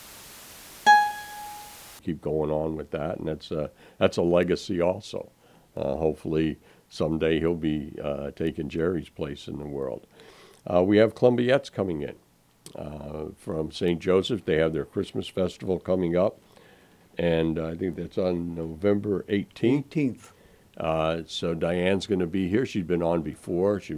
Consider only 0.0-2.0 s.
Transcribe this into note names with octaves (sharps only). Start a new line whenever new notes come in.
G#5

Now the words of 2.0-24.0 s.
keep going on with that. And that's a, that's a legacy also. Uh, hopefully, someday he'll be uh, taking Jerry's place in the world. Uh, we have Columbiettes coming in uh, from St. Joseph. They have their Christmas festival coming up. and I think that's on November 18th. 18th. Uh, so Diane's going to be here. She's been on before. She's